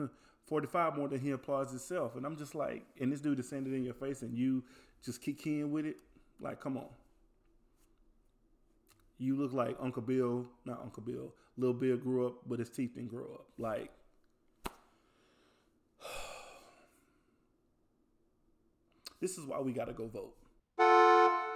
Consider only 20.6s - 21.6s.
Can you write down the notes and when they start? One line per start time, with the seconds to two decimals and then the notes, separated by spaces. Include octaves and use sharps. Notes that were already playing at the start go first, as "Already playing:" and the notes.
20.79 F4 A4 F#5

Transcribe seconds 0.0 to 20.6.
45 more than he applauds himself. And I'm just like, and this dude is saying it in your face and you just keep keying with it. Like, come on. You look like Uncle Bill, not Uncle Bill. Little Bill grew up, but his teeth didn't grow up. Like, this is why we got to go vote.